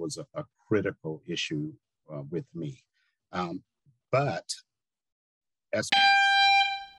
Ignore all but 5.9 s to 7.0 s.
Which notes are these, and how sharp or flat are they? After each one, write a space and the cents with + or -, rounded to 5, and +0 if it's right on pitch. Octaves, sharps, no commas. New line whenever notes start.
G5 +20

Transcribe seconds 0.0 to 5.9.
was a, a critical issue uh, with me. Um, but as